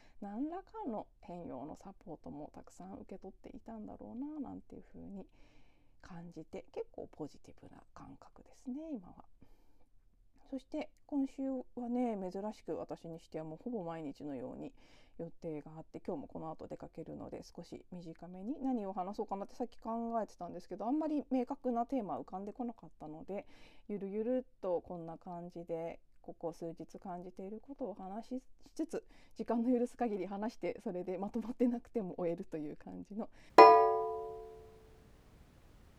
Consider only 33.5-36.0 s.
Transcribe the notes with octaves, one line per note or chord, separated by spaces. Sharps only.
F#4 A4 D5 F5 G5 B5